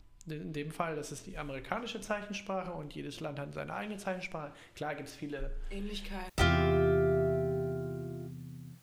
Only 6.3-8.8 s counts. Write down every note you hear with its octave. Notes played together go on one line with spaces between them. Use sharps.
E2 C3 F4 G4 E5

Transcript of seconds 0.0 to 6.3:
in dem Fall, das ist die amerikanische Zeichensprache und jedes Land hat seine eigene Zeichensprache. Klar gibt es viele Ähnlichkeiten.